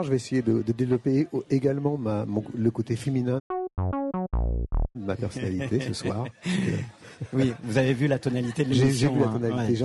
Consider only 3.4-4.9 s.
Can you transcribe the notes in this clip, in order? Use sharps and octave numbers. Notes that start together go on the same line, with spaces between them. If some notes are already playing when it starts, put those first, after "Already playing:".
F#4
F#2
C#4
F#3
A#1
D#1